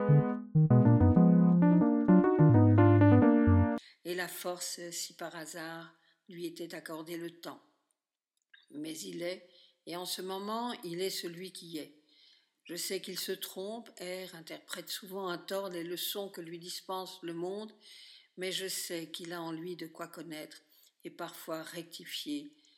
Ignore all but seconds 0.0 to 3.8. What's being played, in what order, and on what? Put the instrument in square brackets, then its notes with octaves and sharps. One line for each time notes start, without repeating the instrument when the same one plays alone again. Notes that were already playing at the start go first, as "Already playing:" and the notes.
Already playing: [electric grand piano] G#3 B3
[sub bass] D3
D#3
[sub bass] B2 [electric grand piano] G#3 B3
[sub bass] A#2 [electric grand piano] A#3 D4
[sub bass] F#2 [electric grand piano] B3 D#4
[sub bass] F3 [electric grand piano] G#3 B3
[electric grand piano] D4
D#4
A#3 D4
[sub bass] F#3 [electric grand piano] D4 F4
[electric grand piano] D#4 F#4
[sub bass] D#3 [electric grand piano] D4 F4
[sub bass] A#2
[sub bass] G#2 [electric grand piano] B3 D#4
[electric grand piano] D4 F4
D4
B3
A#3 D4
[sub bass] F#2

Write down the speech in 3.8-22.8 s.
et la force, si par hasard lui était accordé le temps. Mais il est, et en ce moment il est celui qui est. Je sais qu'il se trompe, erre, interprète souvent à tort les leçons que lui dispense le monde, mais je sais qu'il a en lui de quoi connaître et parfois rectifier